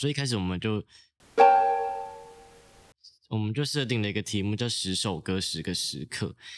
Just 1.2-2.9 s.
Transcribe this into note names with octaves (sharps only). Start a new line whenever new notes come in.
A#4 C#5 G5 A5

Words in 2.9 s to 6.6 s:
我们就设定了一个题目，叫“十首歌，十个时刻”。